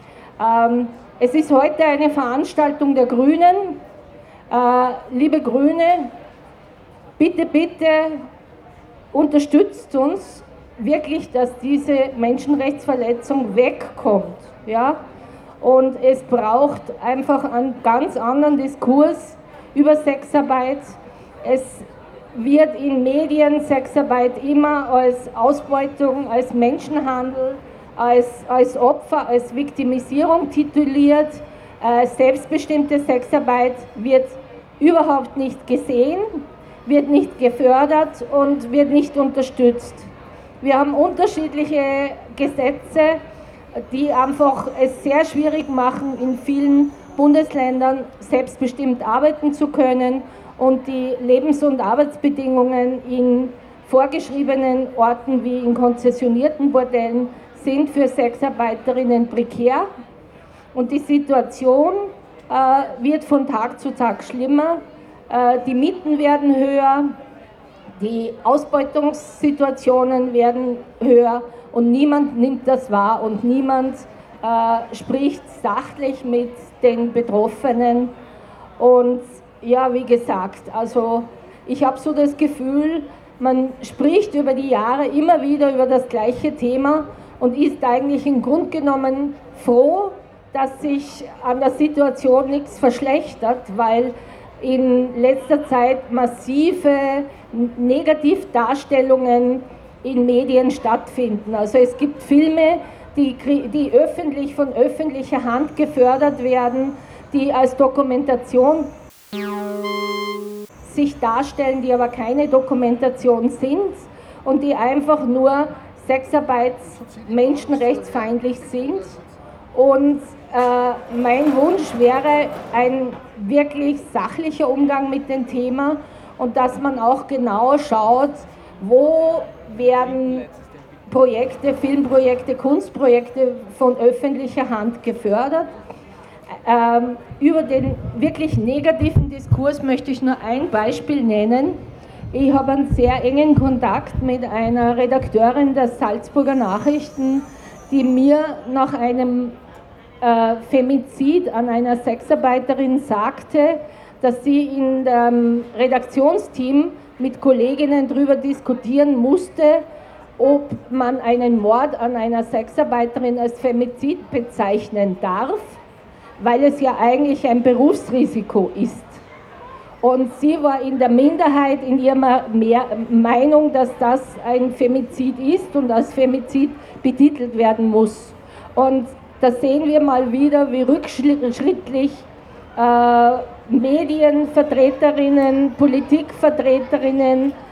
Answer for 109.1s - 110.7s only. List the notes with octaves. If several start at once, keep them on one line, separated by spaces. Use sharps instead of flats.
G#3 G4
C6